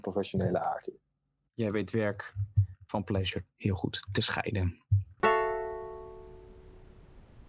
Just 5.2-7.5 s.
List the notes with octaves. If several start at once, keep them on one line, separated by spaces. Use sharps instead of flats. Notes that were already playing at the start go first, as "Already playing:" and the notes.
F#4 A4 E5 F5